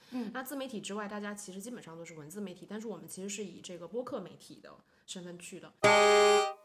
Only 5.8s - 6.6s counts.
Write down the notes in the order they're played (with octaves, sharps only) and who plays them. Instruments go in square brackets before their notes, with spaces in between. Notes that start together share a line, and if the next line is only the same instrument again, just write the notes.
[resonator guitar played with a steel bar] G#3 [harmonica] G4 D#5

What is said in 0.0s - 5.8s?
嗯，那自媒体之外，大家其实基本上都是文字媒体，但是我们其实是以这个播客媒体的身份去的。